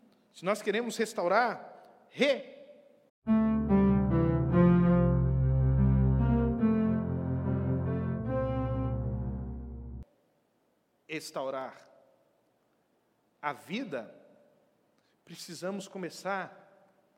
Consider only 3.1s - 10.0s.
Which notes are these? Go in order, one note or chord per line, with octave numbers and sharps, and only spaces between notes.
D2 C3 A3
G3
E3
F3
C2 C3
G3
A#3
F2 C3 A3
G3
A3
C2 A#2 C4